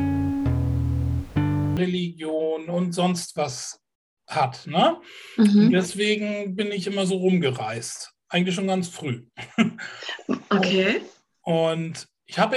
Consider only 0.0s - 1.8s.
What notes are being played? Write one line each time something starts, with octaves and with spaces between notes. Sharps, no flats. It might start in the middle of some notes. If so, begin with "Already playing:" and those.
Already playing: F#2 D3 C#4
E2 B2
G2 D3 D4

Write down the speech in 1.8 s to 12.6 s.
Religion und sonst was hat. Ne? Mhm. Deswegen bin ich immer so rumgereist. Eigentlich schon ganz früh. Okay. Und ich habe